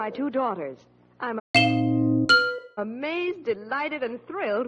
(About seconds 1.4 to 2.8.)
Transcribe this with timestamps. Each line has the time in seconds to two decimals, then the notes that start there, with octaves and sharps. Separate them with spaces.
1.55 A#2 C4 D#4 F5 E7 G7
2.29 B4 F6 F#7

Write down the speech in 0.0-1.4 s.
my two daughters. I'm